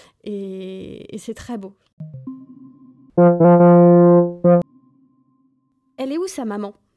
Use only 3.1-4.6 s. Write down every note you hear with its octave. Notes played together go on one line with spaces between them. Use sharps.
F3
E3
F3
F3
F3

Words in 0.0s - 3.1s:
et, c'est très beau.